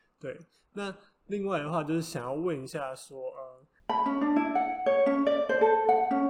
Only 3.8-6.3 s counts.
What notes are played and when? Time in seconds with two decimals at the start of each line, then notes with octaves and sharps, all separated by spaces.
3.89 B5
4.06 C#4
4.21 D4
4.36 E4
4.55 F#5
4.86 C#5
5.06 C#4
5.26 D5
5.49 C5
5.61 A4
5.89 F#5
6.11 C#4